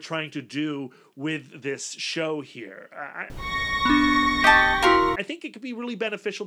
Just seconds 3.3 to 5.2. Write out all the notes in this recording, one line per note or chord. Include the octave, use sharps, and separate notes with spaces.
C#6 A#6
B3 D4
G4 D#5 A5 C#7
E4 F#4 A#4 F5 C6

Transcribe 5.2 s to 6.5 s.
I think it could be really beneficial